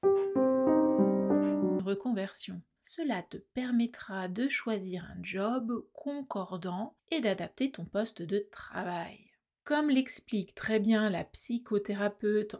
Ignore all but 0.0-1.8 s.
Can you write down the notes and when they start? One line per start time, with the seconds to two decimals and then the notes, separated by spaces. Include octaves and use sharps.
0.03 G4
0.35 C4
0.67 D#4
0.98 G3
1.30 D4
1.62 F#3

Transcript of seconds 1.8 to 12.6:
reconversion. Cela te permettra de choisir un job concordant et d'adapter ton poste de travail. Comme l'explique très bien la psychothérapeute